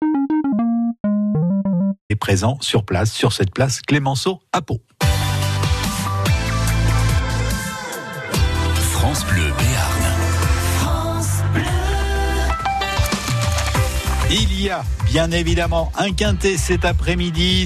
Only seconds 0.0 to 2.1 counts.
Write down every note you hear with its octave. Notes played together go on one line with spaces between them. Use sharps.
D#4
C#4
D#4
C#4
G#3
A#3
G#3
D#3
F3
G3
G3
F3
G3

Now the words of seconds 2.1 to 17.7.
est présent sur place, sur cette place Clémenceau à Pau. France Bleu Il y a bien évidemment un quintet cet après-midi